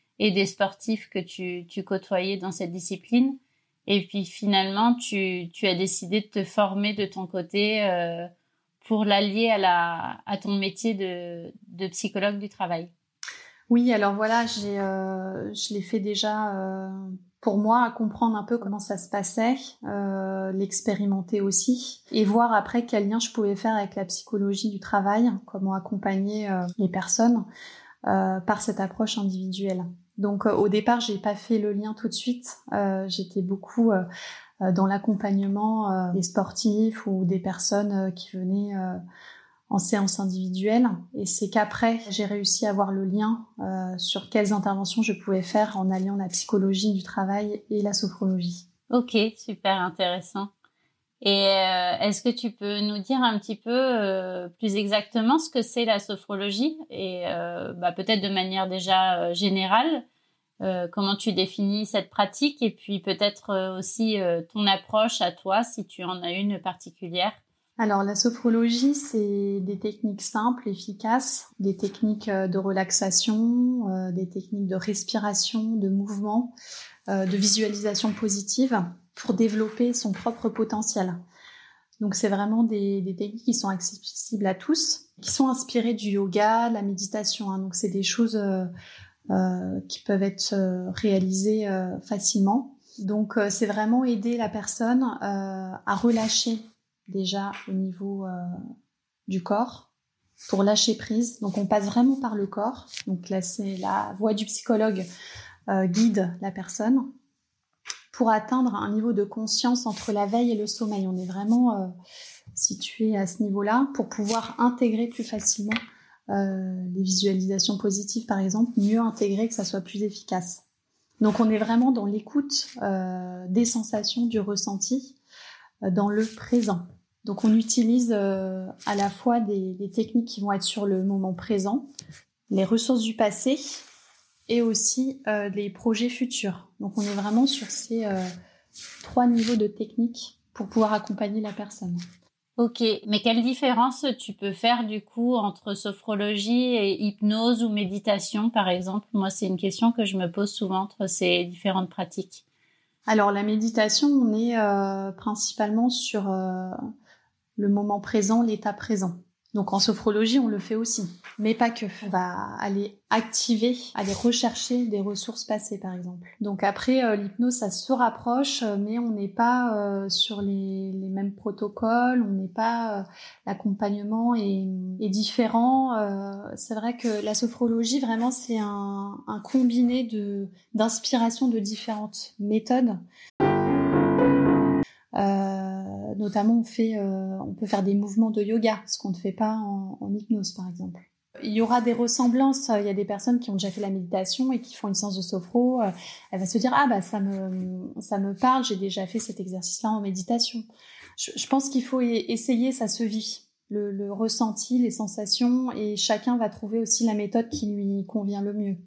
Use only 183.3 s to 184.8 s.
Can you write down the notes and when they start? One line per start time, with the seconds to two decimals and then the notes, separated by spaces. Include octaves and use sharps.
183.40 G1 G4
183.66 F#2
183.93 G1
184.18 C#3 B4
184.45 G1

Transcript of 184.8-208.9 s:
Euh, notamment, on fait, euh, on peut faire des mouvements de yoga, ce qu'on ne fait pas en, hypnose, par exemple. Il y aura des ressemblances. Il y a des personnes qui ont déjà fait la méditation et qui font une séance de sophro. Euh, elle va se dire ah bah ça me ça me parle. J'ai déjà fait cet exercice-là en méditation. Je, je pense qu'il faut essayer. Ça se vit le, le, ressenti, les sensations, et chacun va trouver aussi la méthode qui lui convient le mieux.